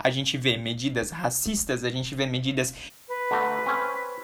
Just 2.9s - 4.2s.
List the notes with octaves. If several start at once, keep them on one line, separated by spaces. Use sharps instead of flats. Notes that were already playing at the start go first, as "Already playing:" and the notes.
B4
D3 A3 A#5
C4 C#4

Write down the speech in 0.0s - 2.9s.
A gente vê medidas racistas, a gente vê medidas